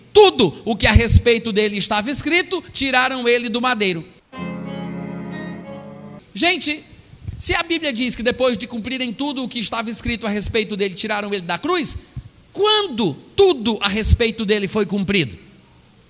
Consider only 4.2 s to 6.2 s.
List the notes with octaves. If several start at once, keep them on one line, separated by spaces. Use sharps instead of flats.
F2 C#3 F3 G#3 C4 C5
C#4 C#5
D#4 D#5
G2 D3 F3 G#3 C#4 C#5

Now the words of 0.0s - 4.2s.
tudo o que a respeito dele estava escrito, tiraram ele do madeiro.